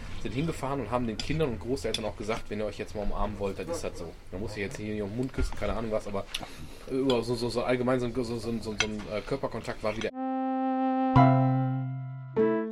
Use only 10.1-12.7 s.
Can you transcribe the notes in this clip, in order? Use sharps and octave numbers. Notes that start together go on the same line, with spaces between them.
C4
C3 E5 F5 B5
A3 E4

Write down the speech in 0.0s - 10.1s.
sind hingefahren und haben den Kindern und Großeltern auch gesagt, wenn ihr euch jetzt mal umarmen wollt, dann ist das so. Man muss ihr jetzt hier nicht auf den Mund küssen, keine Ahnung was, aber so, so, so allgemein so, ein- so, so, so, so ein äh, Körperkontakt war wieder